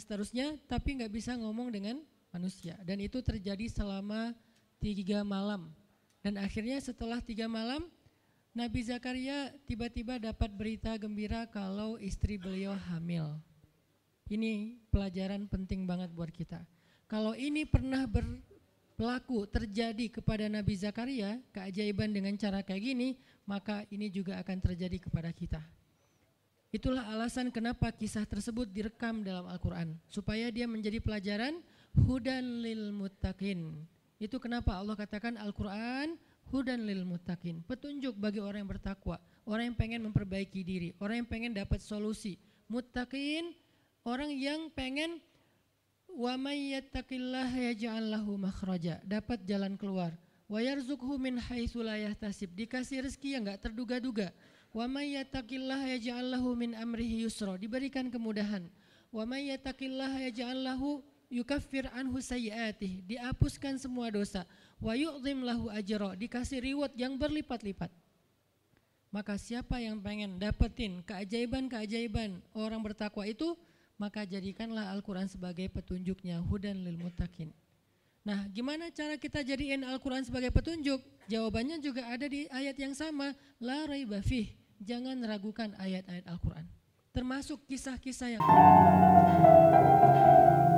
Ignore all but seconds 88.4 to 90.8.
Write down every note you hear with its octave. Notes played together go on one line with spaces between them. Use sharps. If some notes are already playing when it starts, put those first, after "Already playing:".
Already playing: D#3 A#5 C6
F#2 A5
F#5 G#5
F#2
F5
D#3
F#5
E3 F5
C#3
E5 F#5
C#3
F5 G5
C#3
C#2 F5 G5
C#2 E5 F#5
E3 F5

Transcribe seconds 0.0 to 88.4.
seterusnya, tapi nggak bisa ngomong dengan manusia. Dan itu terjadi selama tiga malam. Dan akhirnya setelah tiga malam, Nabi Zakaria tiba-tiba dapat berita gembira kalau istri beliau hamil. Ini pelajaran penting banget buat kita. Kalau ini pernah berlaku terjadi kepada Nabi Zakaria, keajaiban dengan cara kayak gini, maka ini juga akan terjadi kepada kita. Itulah alasan kenapa kisah tersebut direkam dalam Al-Quran. Supaya dia menjadi pelajaran hudan lil muttaqin. Itu kenapa Allah katakan Al-Quran hudan lil muttaqin. Petunjuk bagi orang yang bertakwa. Orang yang pengen memperbaiki diri. Orang yang pengen dapat solusi. Muttaqin, orang yang pengen wa may yattaqillah yaj'al lahu makhraja. Dapat jalan keluar. Wa yarzuqhu min haitsu la yahtasib. Dikasih rezeki yang enggak terduga-duga Wa may yattaqillaha yaj'al lahu min amrihi yusra. Diberikan kemudahan. Wa may yattaqillaha yaj'al lahu yukaffir anhu sayyi'atih. Dihapuskan semua dosa. Wa yu'zim lahu ajra. Dikasih reward yang berlipat-lipat. Maka siapa yang pengen dapetin keajaiban-keajaiban orang bertakwa itu, maka jadikanlah Al-Quran sebagai petunjuknya hudan lil mutakin. Nah, gimana cara kita jadiin Al-Quran sebagai petunjuk? Jawabannya juga ada di ayat yang sama, la raibafih jangan ragukan ayat-ayat Al-Quran. Termasuk kisah-kisah